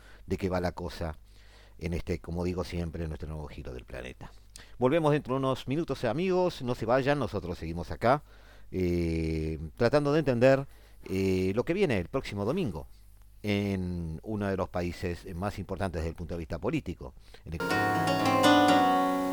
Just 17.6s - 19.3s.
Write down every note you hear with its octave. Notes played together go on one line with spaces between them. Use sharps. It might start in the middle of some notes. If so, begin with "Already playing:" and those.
Already playing: F2 C#3 A#4
G#2 F#4
E3
C#4
G#2
C4
B3 D4
F#3 C#4